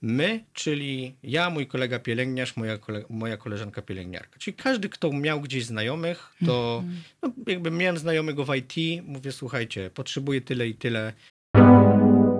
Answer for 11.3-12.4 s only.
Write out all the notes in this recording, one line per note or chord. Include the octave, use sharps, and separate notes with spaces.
G#2 G3 G#3 B3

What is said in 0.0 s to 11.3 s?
My, czyli ja, mój kolega pielęgniarz, moja, kole, moja koleżanka pielęgniarka. Czyli każdy, kto miał gdzieś znajomych, to mm -hmm. no, jakby miałem znajomego w IT, mówię, słuchajcie, potrzebuję tyle i tyle